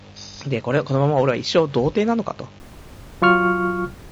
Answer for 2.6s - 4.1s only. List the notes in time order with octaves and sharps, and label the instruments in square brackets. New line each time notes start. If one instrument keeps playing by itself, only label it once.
[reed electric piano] F#3 F4 C#6 F6